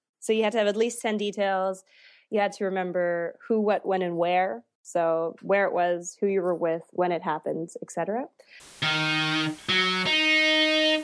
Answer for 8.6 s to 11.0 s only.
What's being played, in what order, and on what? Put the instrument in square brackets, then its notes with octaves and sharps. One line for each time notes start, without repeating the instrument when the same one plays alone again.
[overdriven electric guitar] D#3
F#3
D#4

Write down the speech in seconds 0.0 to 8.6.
So you had to have at least 10 details. You had to remember who, what, when, and where. So where it was, who you were with, when it happened, etc.